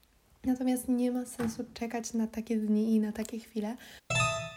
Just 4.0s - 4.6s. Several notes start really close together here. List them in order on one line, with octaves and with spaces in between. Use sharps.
E5 A5 D#6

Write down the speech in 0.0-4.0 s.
Natomiast nie ma sensu czekać na takie dni i na takie chwile,